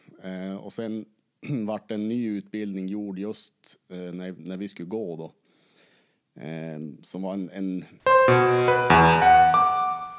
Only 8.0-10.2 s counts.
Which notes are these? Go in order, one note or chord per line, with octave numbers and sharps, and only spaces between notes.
C5
B2
B4
E2
F#5
D6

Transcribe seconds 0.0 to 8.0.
Eh, och sen vart en ny utbildning gjord just eh, när, när vi skulle gå då, eh, som var en, en